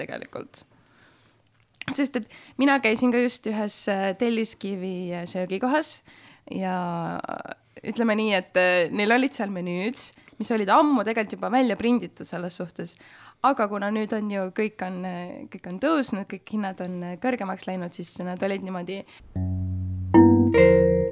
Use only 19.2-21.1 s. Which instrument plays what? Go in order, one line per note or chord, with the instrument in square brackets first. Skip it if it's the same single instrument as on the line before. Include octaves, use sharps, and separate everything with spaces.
[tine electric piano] F#2
[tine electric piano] G2 A#3 B3 [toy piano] E4
[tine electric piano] E2 D3 F3 [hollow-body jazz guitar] A#4 C5